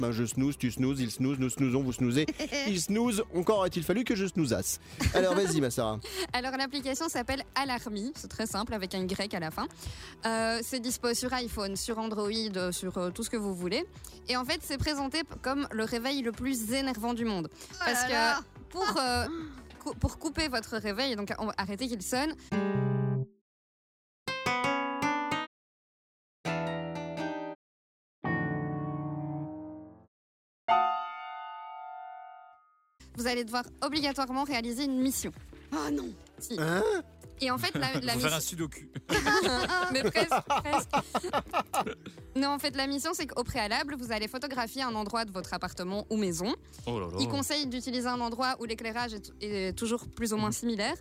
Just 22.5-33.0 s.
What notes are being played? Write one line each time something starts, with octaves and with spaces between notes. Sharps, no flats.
G3 G#3
C3
C5
B3
C#4
D4
D#4
E2 B3 D4 E5 F5 A5
A#5
D4
D4 D#4 G4
F2 A2 D3 E3 D#4 F#4
F5 F#5 A5 D#6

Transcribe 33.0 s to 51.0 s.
vous allez devoir obligatoirement réaliser une mission. Oh non Si. Hein? Et en fait la, la Faut faire un mission... sudoku. Mais presque, presque. Non, en fait, la mission, c'est qu'au préalable, vous allez photographier un endroit de votre appartement ou maison. Oh là là. Il conseille d'utiliser un endroit où l'éclairage est, est toujours plus ou moins similaire.